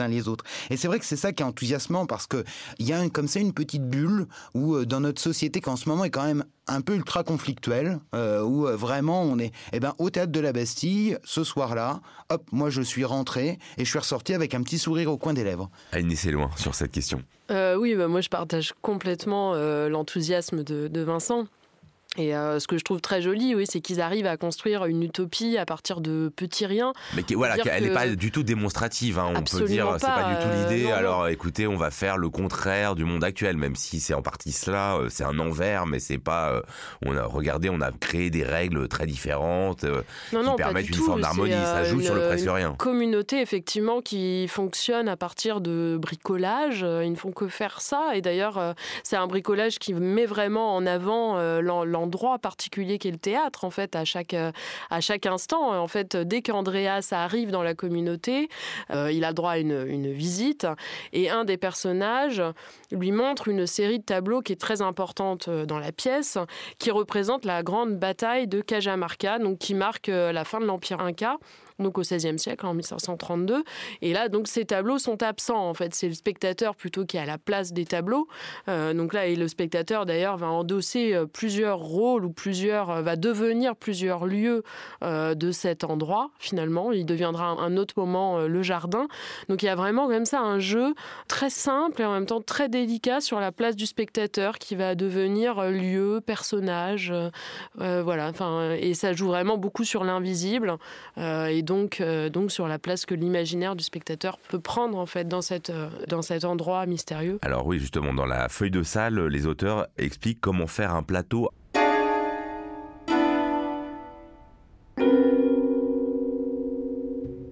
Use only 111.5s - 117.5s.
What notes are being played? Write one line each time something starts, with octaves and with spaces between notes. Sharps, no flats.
D4 D#4 G#4 C#5 F5
B3 D4 E4
C4 C#4 F#4 A#4 B4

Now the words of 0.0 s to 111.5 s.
uns les autres. Et c'est vrai que c'est ça qui est enthousiasmant, parce que il y a comme ça une petite bulle où dans notre société, qu'en ce moment est quand même un peu ultra conflictuel euh, où euh, vraiment on est eh ben au théâtre de la Bastille ce soir-là hop moi je suis rentré et je suis ressorti avec un petit sourire au coin des lèvres. Aïe c'est loin sur cette question. Euh, oui bah, moi je partage complètement l'enthousiasme de, de Vincent et euh, ce que je trouve très joli, oui, c'est qu'ils arrivent à construire une utopie à partir de petits riens. Mais voilà, elle n'est pas du tout démonstrative. Hein, on peut dire, c'est pas du tout euh, l'idée. alors, écoutez, on va faire le contraire du monde actuel, même si c'est en partie cela. Euh, c'est un envers, mais c'est pas. on a regardé, on a créé des règles très différentes qui permettent une forme d'harmonie. Ça joue sur le presque rien. Une communauté effectivement qui fonctionne à partir de bricolage. Ils ne font que faire ça. Et d'ailleurs, c'est un bricolage qui met vraiment en avant l'envers endroit particulier qu'est le théâtre, en fait, à chaque, euh, à chaque instant. En fait, dès qu'Andreas arrive dans la communauté, euh, il a droit à une, une, visite et un des personnages lui montre une série de tableaux qui est très importante euh, dans la pièce, qui représente la grande bataille de Cajamarca, donc qui marque la fin de l'Empire Inca donc au XVIe siècle, en 1532. Et là, donc ces tableaux sont absents. En fait, c'est le spectateur plutôt qui est à la place des tableaux. Donc là, et le spectateur d'ailleurs va endosser plusieurs rôles ou plusieurs, euh, va devenir plusieurs lieux de cet endroit. Finalement, il deviendra un autre moment le jardin. Donc il y a vraiment comme ça un jeu très simple et en même temps très délicat sur la place du spectateur qui va devenir lieu, personnage. voilà. Enfin, et ça joue vraiment beaucoup sur l'invisible. et donc, euh, donc sur la place que l'imaginaire du spectateur peut prendre en fait dans, cette, euh, dans cet endroit mystérieux. Alors oui, justement, dans la feuille de salle, les auteurs expliquent comment faire un plateau,